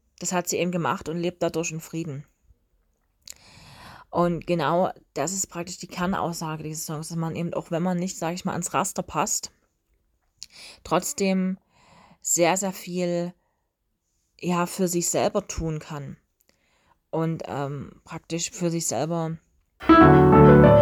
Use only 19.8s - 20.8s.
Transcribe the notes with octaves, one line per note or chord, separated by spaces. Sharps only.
E4
E2 D3 F#3 F#4
D2 D3 F#3 A3 A4
B4
A2 A3 D5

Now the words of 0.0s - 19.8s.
das hat sie eben gemacht und lebt dadurch in Frieden. Und genau das ist praktisch die Kernaussage dieses Songs, dass man eben auch, wenn man nicht, sage ich mal, ans Raster passt, trotzdem sehr, sehr viel ja für sich selber tun kann und ähm, praktisch für sich selber